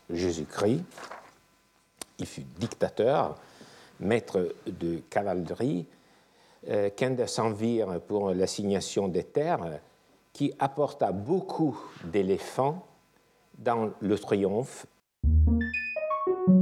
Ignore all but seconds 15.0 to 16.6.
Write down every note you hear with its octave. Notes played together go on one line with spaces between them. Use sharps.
D#2
A#3
A6
D#7
D#5
C#6
F#4
F#3